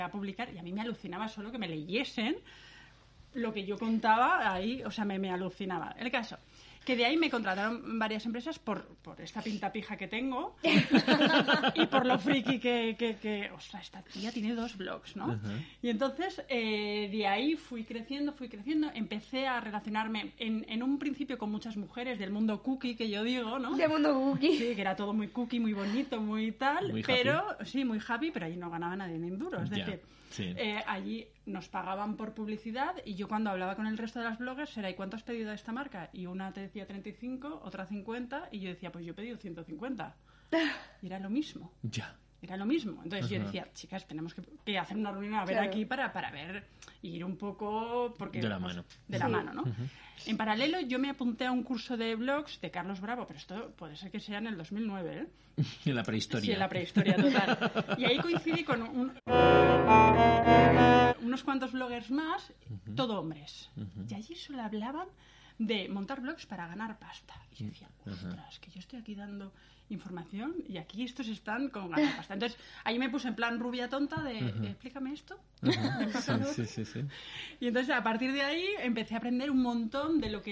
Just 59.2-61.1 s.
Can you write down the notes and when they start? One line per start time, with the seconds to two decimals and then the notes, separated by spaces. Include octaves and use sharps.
59.29 E2 C#3 F3 B3
59.88 E2 B2 A3
60.16 A#3
60.45 E2 C3 E3 A#3
60.74 B3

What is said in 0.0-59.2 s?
a publicar y a mí me alucinaba solo que me leyesen lo que yo contaba ahí, o sea, me, me alucinaba. El caso, que de ahí me contrataron varias empresas por, por esta pinta pija que tengo y por lo friki que, que, que, ostras, esta tía tiene dos blogs, ¿no? Y entonces, eh, de ahí fui creciendo, fui creciendo, empecé a relacionarme en, en un principio con muchas mujeres del mundo cookie, que yo digo, ¿no? De mundo cookie. Sí, que era todo muy cookie, muy bonito, muy tal, Muy happy. pero sí, muy happy, pero allí no ganaba nadie ni un duro. Es decir, sí. eh, allí nos pagaban por publicidad y yo cuando hablaba con el resto de las bloggers era ¿y cuánto has pedido a esta marca? Y una te decía 35, otra 50 y yo decía pues yo he pedido 150. Y era lo mismo. Ya. Era lo mismo. Entonces yo decía, chicas, tenemos que, que hacer una reunión a ver Claro. aquí para, para ver y ir un poco porque De la pues, mano. De la Sí. mano, ¿no? En paralelo yo me apunté a un curso de blogs de Carlos Bravo, pero esto puede ser que sea en el 2009, ¿eh? En la prehistoria. Sí, en la prehistoria total. Y ahí coincidí con un-